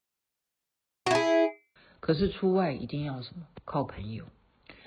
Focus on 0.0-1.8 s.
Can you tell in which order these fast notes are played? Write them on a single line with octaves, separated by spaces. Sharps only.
F#4 E4 G#4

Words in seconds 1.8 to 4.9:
可是出外一定要什么？靠朋友，